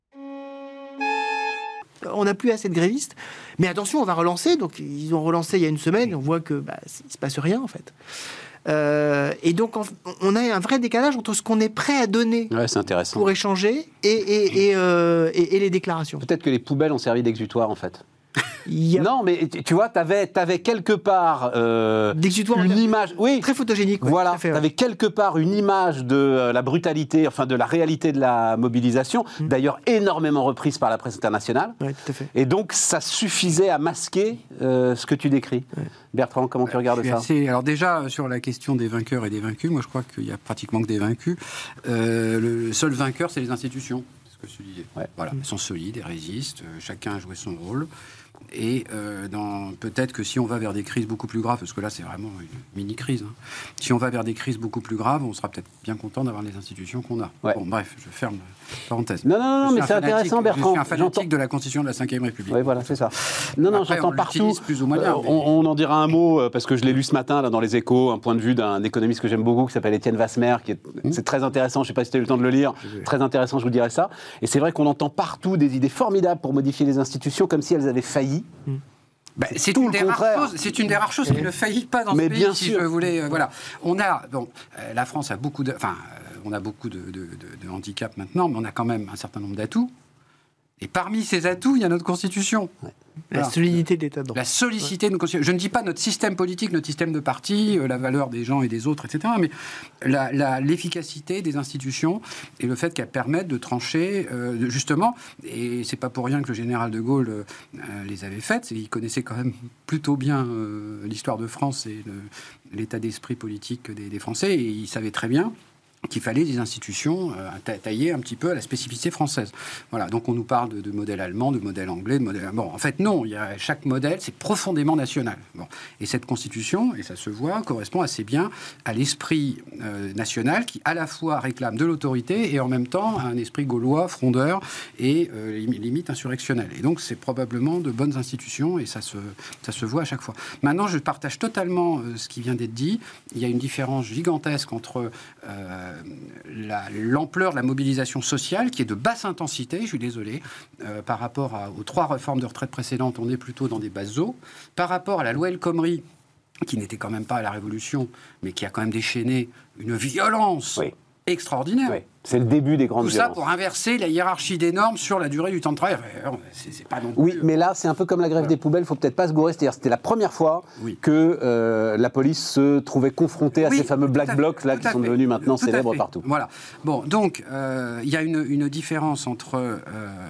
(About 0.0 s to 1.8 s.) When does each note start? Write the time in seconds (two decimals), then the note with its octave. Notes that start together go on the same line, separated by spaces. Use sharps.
0.16 C#4
1.01 A4 G#5 A5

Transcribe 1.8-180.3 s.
on n'a plus assez de grévistes. Mais attention, on va relancer. Donc, ils ont relancé il y a une semaine on voit que bah, se passe rien, en fait. Euh, et donc, on a un vrai décalage entre ce qu'on est prêt à donner pour échanger et, euh, et, et les déclarations. Peut-être que les poubelles ont servi d'exutoire, en fait. Non, mais tu vois, tu avais, avais, quelque part euh, une image, oui, très photogénique. voilà, tu avais quelque part une image de euh, la brutalité, enfin de la réalité de la mobilisation, mm. d'ailleurs énormément reprise par la presse internationale. tout à fait. Et donc, ça suffisait à masquer euh, ce que tu décris. Bertrand, comment tu regardes ça? Alors déjà, sur la question des vainqueurs et des vaincus, moi je crois qu'il y a pratiquement que des vaincus. le seul vainqueur, c'est les institutions. Ce que je disais. Voilà, elles sont solides, elles résistent, chacun a joué son rôle. Et euh, peut-être que si on va vers des crises beaucoup plus graves, parce que là c'est vraiment une mini-crise, hein, si on va vers des crises beaucoup plus graves, on sera peut-être bien content d'avoir les institutions qu'on a. Bon, bref, je ferme la parenthèse. Non, non, non, mais c'est intéressant, Bertrand. Je suis un fanatique de la Constitution de la Ve République. Oui, voilà, c'est ça. Non, non, j'entends partout. Plus ou moins euh, on, en dira un mot, euh, parce que je l'ai lu ce matin là, dans les échos, un point de vue d'un économiste que j'aime beaucoup, qui s'appelle Étienne Vasmer, qui est, mmh. c'est très intéressant, je ne sais pas si tu as eu le temps de le lire, très intéressant, je vous dirai ça. Et c'est vrai qu'on entend partout des idées formidables pour modifier les institutions, comme si elles avaient failli. Mmh. Bah, c'est une, des rares choses, c'est une des rares choses qui ne faillit pas dans ce pays. Bien si je voulais, euh, voilà, on a, bon, euh, la France a beaucoup de, enfin, euh, on a beaucoup de, de, de, handicaps maintenant, mais on a quand même un certain nombre d'atouts. Et parmi ces atouts, il y a notre Constitution. La solidité de l'État de La solidité de nos Je ne dis pas notre système politique, notre système de parti, euh, la valeur des gens et des autres, etc. Mais l'efficacité des institutions et le fait qu'elles permettent de trancher, euh, justement, et c'est pas pour rien que le général de Gaulle euh, les avait faites, il connaissait quand même plutôt bien l'histoire de France et l'état d'esprit politique des, des Français, et il savait très bien qu'il fallait des institutions euh, taillées un petit peu à la spécificité française. Voilà, donc on nous parle de, modèle allemand, de modèle anglais, de modèle... Bon, en fait, non, il y a, chaque modèle, c'est profondément national. Bon. Et cette constitution, et ça se voit, correspond assez bien à l'esprit euh, national qui, à la fois, réclame de l'autorité et en même temps un esprit gaulois, frondeur et euh, limite insurrectionnel. Et donc, c'est probablement de bonnes institutions et ça se, ça se voit à chaque fois. Maintenant, je partage totalement ce qui vient d'être dit. Il y a une différence gigantesque entre l'ampleur de la mobilisation sociale qui est de basse intensité, je suis désolé, euh, par rapport aux trois réformes de retraite précédentes, on est plutôt dans des bases eaux. Par rapport à la loi El qui n'était quand même pas à la Révolution, mais qui a quand même déchaîné une violence extraordinaire. C'est le début des grandes Tout ça pour inverser la hiérarchie des normes sur la durée du temps de travail. C'est pas non plus... Oui, mais là, c'est un peu comme la grève des poubelles, il faut peut-être pas se gourer. C'est-à-dire c'était la première fois que euh, la police se trouvait confrontée à ces fameux black blocs là, qui sont devenus maintenant célèbres partout. Voilà. Bon, donc, euh, il y a une, une, différence entre, euh,